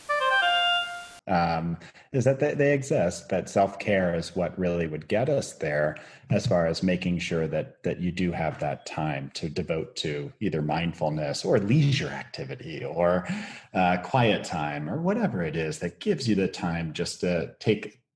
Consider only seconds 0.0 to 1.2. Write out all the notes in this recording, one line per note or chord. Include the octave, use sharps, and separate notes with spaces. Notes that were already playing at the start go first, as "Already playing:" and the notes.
D5
C5
G5
F5